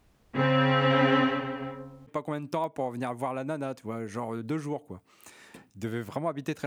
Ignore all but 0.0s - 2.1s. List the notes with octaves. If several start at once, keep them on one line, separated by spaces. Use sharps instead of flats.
C#3 C4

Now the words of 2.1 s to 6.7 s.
pas combien de temps pour venir voir la nana, tu vois, genre deux jours quoi. Il devait vraiment habiter très